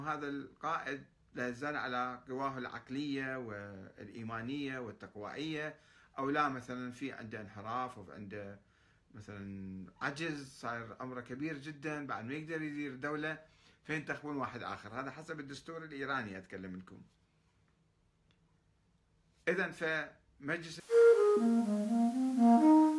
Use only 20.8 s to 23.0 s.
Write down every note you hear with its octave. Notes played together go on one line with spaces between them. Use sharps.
A#4
G#4
A#3
G#3
A#3
C4
A#3
D#4